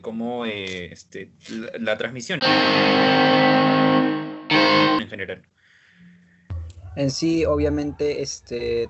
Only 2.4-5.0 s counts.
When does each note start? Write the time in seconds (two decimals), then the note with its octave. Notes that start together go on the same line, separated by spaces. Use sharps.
2.42 D#3 C4
4.51 D#3 C5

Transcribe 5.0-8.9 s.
en general. En sí, obviamente, este,